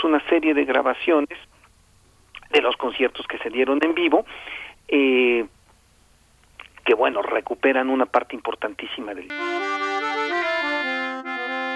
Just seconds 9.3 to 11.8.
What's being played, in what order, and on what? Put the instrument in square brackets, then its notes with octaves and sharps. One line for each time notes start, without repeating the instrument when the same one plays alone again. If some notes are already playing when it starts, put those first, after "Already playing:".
Already playing: [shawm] D4
[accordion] F4
G4
G4
A4
G4
A4
[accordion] F4 [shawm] G4
[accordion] E4 [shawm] F4
[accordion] D4
C4
[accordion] C4 [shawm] F4
[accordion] B3
C4